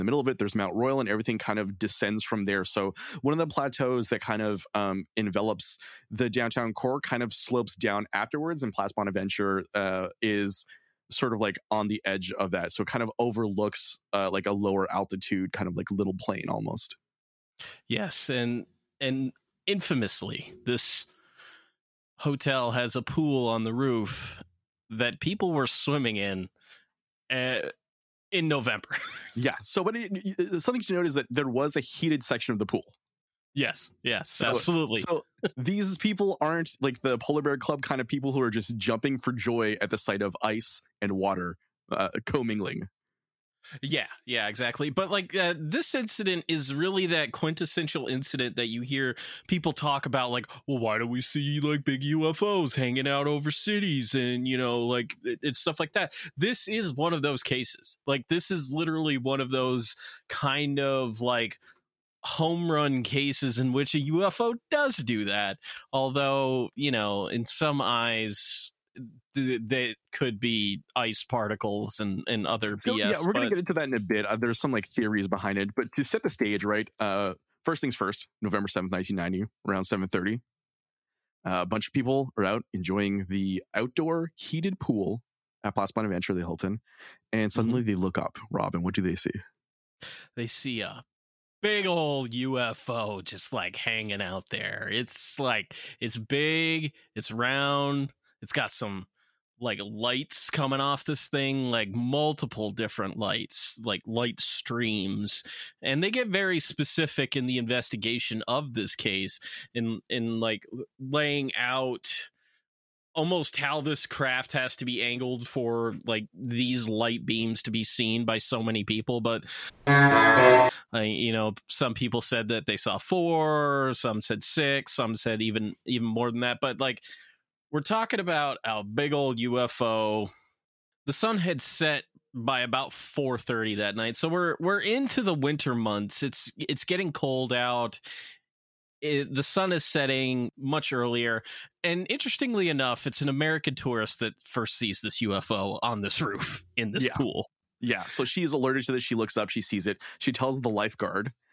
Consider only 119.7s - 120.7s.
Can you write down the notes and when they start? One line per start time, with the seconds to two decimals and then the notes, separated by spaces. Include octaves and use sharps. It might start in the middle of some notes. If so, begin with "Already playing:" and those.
119.87 C#3
120.11 A2
120.37 B2